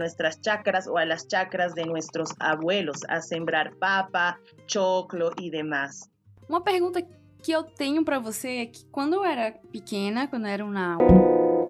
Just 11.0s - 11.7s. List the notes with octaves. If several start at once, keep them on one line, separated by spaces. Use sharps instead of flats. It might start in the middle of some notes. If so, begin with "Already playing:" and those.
Already playing: F#2 F3 B3 D#4
F#3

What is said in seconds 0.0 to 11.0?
nuestras chacras o a las chacras de nuestros abuelos a sembrar papa, choclo y demás. Uma pergunta que eu tenho para você é que quando eu era pequena, quando eu era uma